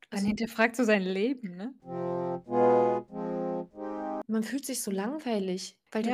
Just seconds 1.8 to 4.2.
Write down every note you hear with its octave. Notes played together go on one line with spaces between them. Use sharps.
C3 F3 C4
B2 G#3 B3 F4 G#4
F3 G#3 C4
G#3 C4 D#4 G4